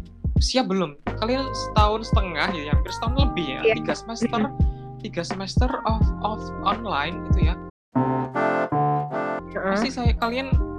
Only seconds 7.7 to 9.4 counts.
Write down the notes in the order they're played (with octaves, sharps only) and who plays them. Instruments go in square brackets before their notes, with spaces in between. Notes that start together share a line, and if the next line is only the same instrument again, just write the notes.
[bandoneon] D2 [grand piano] C3
[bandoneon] C3 F3 A3 D4
[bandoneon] D2 [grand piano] D3
[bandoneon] C3 F3 A3 D4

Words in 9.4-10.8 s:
Heeh. pasti saya kalian